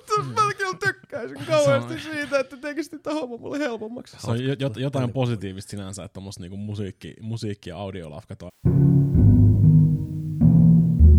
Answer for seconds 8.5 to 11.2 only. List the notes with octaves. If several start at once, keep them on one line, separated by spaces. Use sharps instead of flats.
C#3 F3
G#1 G2 G3 B3
D#3
B2 E3 A#3
D#2 G#3